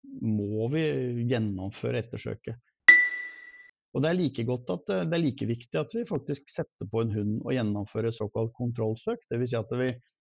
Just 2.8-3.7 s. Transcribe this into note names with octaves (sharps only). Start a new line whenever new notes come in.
B6